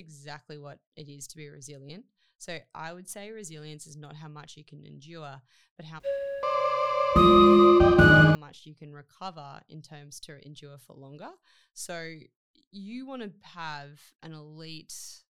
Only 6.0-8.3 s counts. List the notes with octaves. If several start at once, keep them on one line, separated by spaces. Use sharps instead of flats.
C#5
C5 D5
G#3 F4 D#6
B3 D5 D#5 G5
D#3 G#3 D4 D#4 F#6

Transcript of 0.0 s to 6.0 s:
exactly what it is to be resilient. So I would say resilience is not how much you can endure, but how